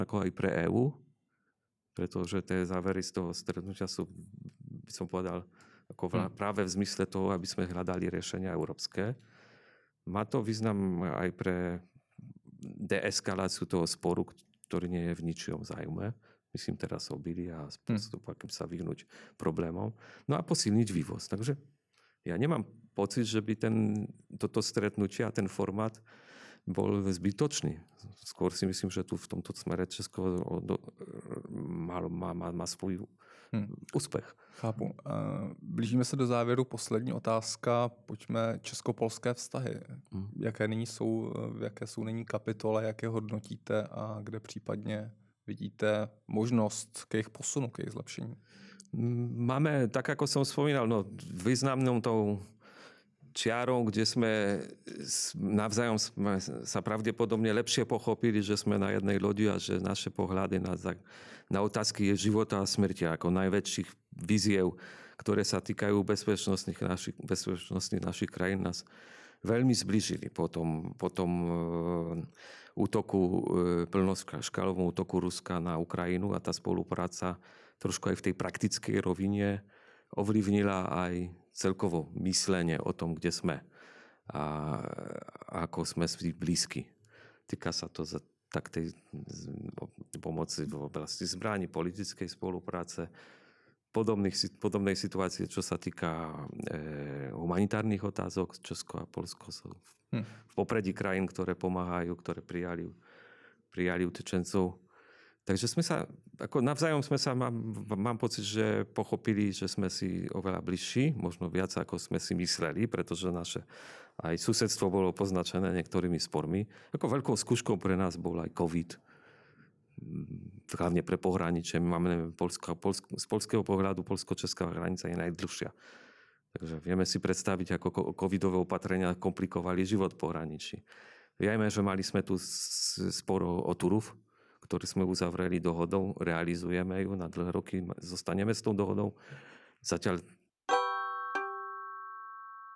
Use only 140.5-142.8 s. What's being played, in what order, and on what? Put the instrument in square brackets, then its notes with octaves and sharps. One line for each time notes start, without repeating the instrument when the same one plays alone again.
[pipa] G4 B4 G5 [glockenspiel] C#6 E6 G6
[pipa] G4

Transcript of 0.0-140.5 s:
ako aj pre EÚ pretože tie závery z toho stretnutia sú, by som povedal, ako hmm. práve v zmysle toho, aby sme hľadali riešenia európske. Má to význam aj pre deeskaláciu toho sporu, ktorý nie je v ničom zájme. Myslím teraz obily a spôsob, hmm. akým sa vyhnúť problémom. No a posilniť vývoz. Takže ja nemám pocit, že by ten, toto stretnutie a ten formát bol zbytočný. Skôr si myslím, že tu v tomto smere Česko má, má, má, má svůj hmm. úspěch. Chápu. Blížíme se do závěru. Poslední otázka. Pojďme česko-polské vztahy. Hmm. Jaké, nyní jsou, jaké jsou nyní kapitole, jaké hodnotíte a kde případně vidíte možnost k jejich posunu, k jejich zlepšení? Máme, tak ako som spomínal, no, významnou tou čiarou, kde sme navzájom sme sa pravdepodobne lepšie pochopili, že sme na jednej lodi a že naše pohľady na, na otázky života a smrti ako najväčších víziev, ktoré sa týkajú bezpečnostných našich, bezpečnostných našich krajín, nás veľmi zbližili po tom, po tom e, útoku, e, plnoškálovom útoku Ruska na Ukrajinu a tá spolupráca trošku aj v tej praktickej rovine ovlivnila aj celkovo myslenie o tom, kde sme a ako sme si blízky. Týka sa to za tak tej pomoci v oblasti zbraní, politickej spolupráce, podobných, podobnej situácie, čo sa týka e, humanitárnych otázok. Česko a Polsko sú hm. v popredí krajín, ktoré pomáhajú, ktoré prijali, prijali utečencov. Takže sme sa, ako navzájom sme sa, mám, mám pocit, že pochopili, že sme si oveľa bližší, možno viac ako sme si mysleli, pretože naše aj susedstvo bolo poznačené niektorými spormi. Ako veľkou skúškou pre nás bol aj COVID, hlavne pre pohraničie. My máme Polsko, Polsko, z polského pohľadu polsko-česká hranica je najdlhšia. Takže vieme si predstaviť, ako covidové opatrenia komplikovali život pohraničí. Vieme, že mali sme tu spor o Turów, ktorý sme uzavreli dohodou, realizujeme ju na dlhé roky, zostaneme s tou dohodou. Zatiaľ